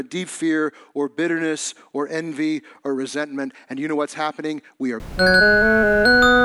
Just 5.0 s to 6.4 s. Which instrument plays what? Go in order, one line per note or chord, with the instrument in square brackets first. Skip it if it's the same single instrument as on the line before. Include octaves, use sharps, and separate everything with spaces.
[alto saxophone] F#3 [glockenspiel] F#6
[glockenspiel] G#6
F#6
[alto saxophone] G#3
A3
G#3
[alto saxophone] B3 [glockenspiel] F#6
[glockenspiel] D#6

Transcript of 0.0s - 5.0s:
deep fear or bitterness or envy or resentment. And you know what's happening? We are